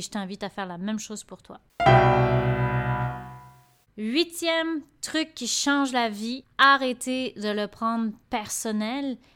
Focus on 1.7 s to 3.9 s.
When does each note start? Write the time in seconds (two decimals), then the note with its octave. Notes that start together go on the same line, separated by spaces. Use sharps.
1.80 F5
1.86 C2 B2 E5 G5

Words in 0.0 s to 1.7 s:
je t'invite à faire la même chose pour toi.